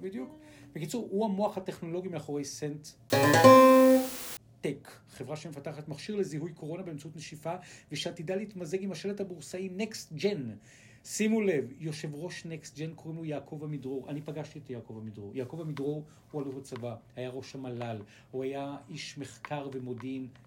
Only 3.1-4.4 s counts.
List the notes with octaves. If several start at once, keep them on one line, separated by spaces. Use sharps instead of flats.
C#3
D3
E3
C4